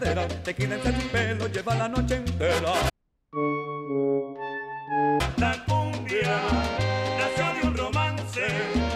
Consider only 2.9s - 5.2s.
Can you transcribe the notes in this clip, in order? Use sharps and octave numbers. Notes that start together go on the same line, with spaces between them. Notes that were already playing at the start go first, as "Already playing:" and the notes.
D3 C#6
C#3
A5
D3 G#5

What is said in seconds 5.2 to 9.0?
La cumbia nació de un romance,